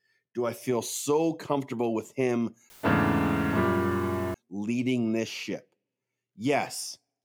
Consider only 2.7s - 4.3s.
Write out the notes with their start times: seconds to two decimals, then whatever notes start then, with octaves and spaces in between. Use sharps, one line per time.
2.83 E2 G#2 C#3 A3 D4
3.53 F#2 A#2 G3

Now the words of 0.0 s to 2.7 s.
Do I feel so comfortable with him